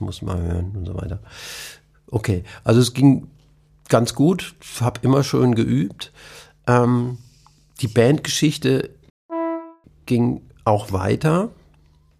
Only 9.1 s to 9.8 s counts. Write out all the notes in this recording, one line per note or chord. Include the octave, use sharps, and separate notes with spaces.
E4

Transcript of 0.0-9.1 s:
muss man hören und so weiter. Okay, also es ging ganz gut, habe immer schön geübt. Ähm, die Bandgeschichte